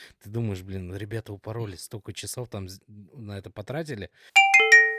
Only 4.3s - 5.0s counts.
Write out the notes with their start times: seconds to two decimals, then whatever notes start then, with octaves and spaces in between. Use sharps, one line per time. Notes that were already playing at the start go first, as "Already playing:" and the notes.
4.36 G5 D7 F7
4.54 C7 D#7
4.60 A4
4.72 A#6 D7